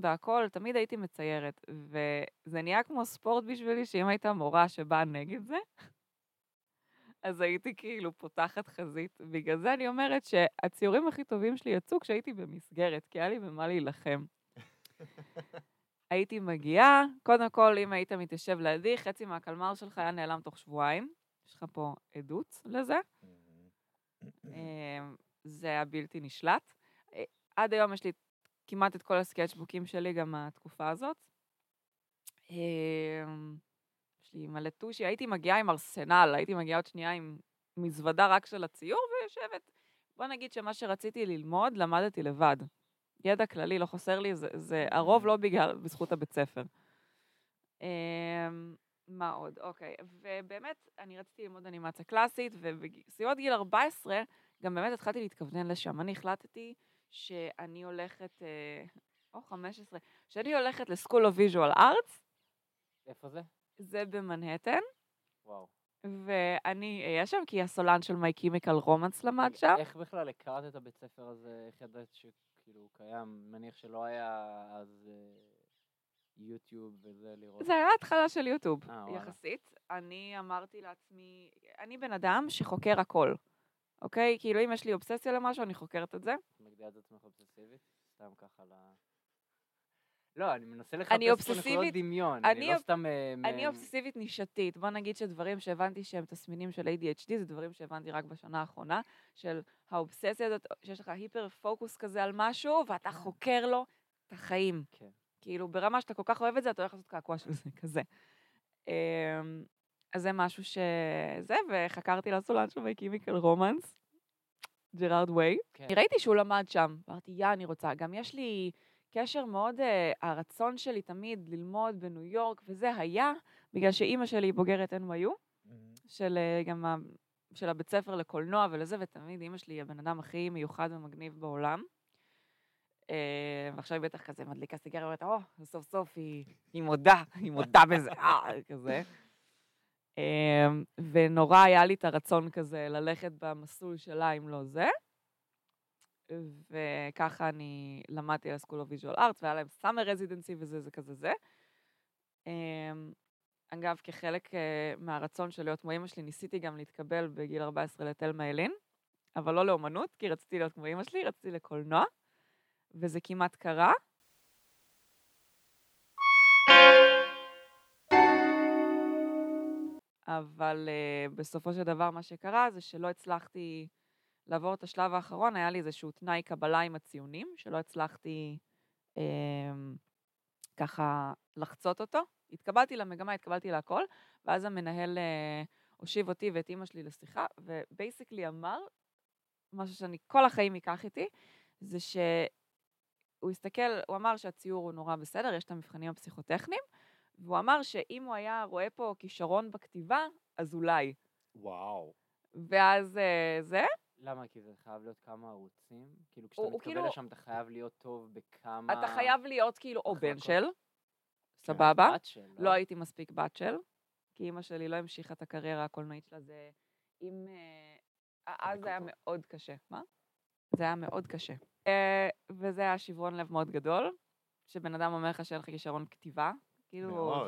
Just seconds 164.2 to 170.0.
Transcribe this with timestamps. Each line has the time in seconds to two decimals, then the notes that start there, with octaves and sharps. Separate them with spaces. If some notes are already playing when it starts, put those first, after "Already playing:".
166.20 C#6
166.68 C#4 F4 C5
168.11 C#4 D#4 F#4 D#5 F#5 A5 C7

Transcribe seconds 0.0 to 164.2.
והכל, תמיד הייתי מציירת, וזה נהיה כמו ספורט בשבילי, שאם הייתה מורה שבאה נגד זה, אז הייתי כאילו פותחת חזית. בגלל זה אני אומרת שהציורים הכי טובים שלי יצאו כשהייתי במסגרת, כי היה לי במה להילחם. הייתי מגיעה, קודם כל, אם היית מתיישב לידי, חצי מהקלמר שלך היה נעלם תוך שבועיים. יש לך פה עדות לזה. אה, זה היה בלתי נשלט. אה, עד היום יש לי כמעט את כל הסקייצ'בוקים שלי, גם מהתקופה הזאת. אה, יש לי מלא טושי, הייתי מגיעה עם ארסנל, הייתי מגיעה עוד שנייה עם מזוודה רק של הציור ויושבת. בוא נגיד שמה שרציתי ללמוד, למדתי לבד. ידע כללי לא חסר לי, זה, זה הרוב לא בגלל, בזכות הבית ספר. אה, מה עוד? אוקיי, ובאמת, אני רציתי ללמוד אנימציה קלאסית, ובסביבות גיל 14, גם באמת התחלתי להתכוונן לשם. אני החלטתי שאני הולכת, אה, או 15, שאני הולכת ל-School of Visual Arts, איפה זה? זה במנהטן, וואו. ואני אהיה שם כי הסולן של My Chemical Romance למד שם. איך בכלל הכרת את הבית ספר הזה? איך ידעת שכאילו קיים? מניח שלא היה אז אה, יוטיוב וזה לראות. זה היה התחלה של יוטיוב, אה, וואלה. יחסית. אני אמרתי לעצמי, אני בן אדם שחוקר הכל, אוקיי? כאילו, אם יש לי אובססיה למשהו, אני חוקרת את זה. מגדירה את עצמך אובססיבית? סתם ככה ל... לא, אני מנסה לחפש אני פה אובססיבית- דמיון. אני אני לא סתם... אה, מ- אני אובססיבית נישתית. בוא נגיד שדברים שהבנתי שהם תסמינים של ADHD, זה דברים שהבנתי רק בשנה האחרונה, של האובססיה הזאת, שיש לך היפר פוקוס כזה על משהו, ואתה חוקר לו את החיים. כן. כאילו, ברמה שאתה כל כך אוהב את זה, אתה הולך לעשות קעקוע של זה, כזה. אז זה משהו שזה, וחקרתי לסולן של מי קימיקל רומנס, ג'רארד ווי. כן. ראיתי שהוא למד שם, אמרתי, יא, אני רוצה. גם יש לי קשר מאוד, אה, הרצון שלי תמיד ללמוד בניו יורק, וזה היה בגלל שאימא שלי היא בוגרת NYU, של אה, גם ה- של הבית ספר לקולנוע ולזה, ותמיד אימא שלי היא הבן אדם הכי מיוחד ומגניב בעולם. אה, ועכשיו היא בטח כזה מדליקה סיגריה, ואומרת, או, סוף סוף היא, היא מודה, היא מודה בזה, אה, כזה. אה, ונורא היה לי את הרצון כזה ללכת במסלול שלה, אם לא זה. וככה אני למדתי על of Visual Arts, והיה להם summer residency וזה, זה כזה זה. אמ, אגב, כחלק אה, מהרצון של להיות כמו אמא שלי, ניסיתי גם להתקבל בגיל 14 לתלמה ילין, אבל לא לאומנות, כי רציתי להיות כמו אמא שלי, רציתי לקולנוע, וזה כמעט קרה,